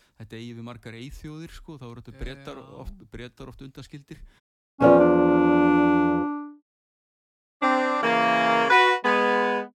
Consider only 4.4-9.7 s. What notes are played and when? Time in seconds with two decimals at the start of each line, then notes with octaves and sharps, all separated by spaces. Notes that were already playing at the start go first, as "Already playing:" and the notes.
4.80 E2 F3 C#4 D5
5.00 D4
7.62 C4 D4
8.03 C#3 E3 A#3
8.71 F#4 B4
9.05 G#3 B3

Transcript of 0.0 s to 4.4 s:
þetta eigi við margar eithjóðir, sko þá eru þetta breytar oft, oft undanskildir.